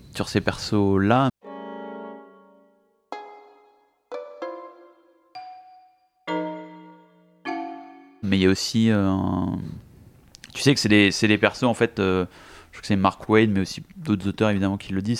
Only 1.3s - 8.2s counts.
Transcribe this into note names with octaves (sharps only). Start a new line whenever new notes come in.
G3 A3 C#4 G#4 A#4 D5
G#4
B4 D5
E4 F4 C5
F#5
F3 D#4 A4 B4 D#5 A#5
C#4 E4 F#4 F5 F#5 A5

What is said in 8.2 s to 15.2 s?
Mais il y a aussi. euh, un- Tu sais que c'est des, c'est des persos, en fait. Je crois que c'est Mark Wade, mais aussi d'autres auteurs évidemment qui le disent.